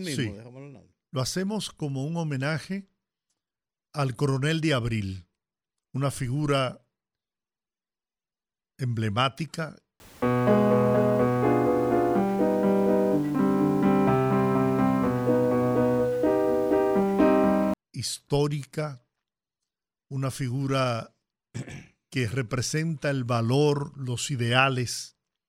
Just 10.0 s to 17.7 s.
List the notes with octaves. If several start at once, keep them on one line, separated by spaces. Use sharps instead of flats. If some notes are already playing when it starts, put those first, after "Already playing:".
B2
G#3 B3
B2
G#3 B3
B2
B3 D4 F4 G#4
B2
B3 D4 F4 G#4
G3
B3 D#4
G3
B3 D#4
D3
G3 C4
D3
G3 C4
C3
G3 C4
C3
G3 C4
B2
B3 D#4
B2
B3 D#4
B3
D#4 G4
B3
D#4 G4
G3
C4 D#4 G4
G3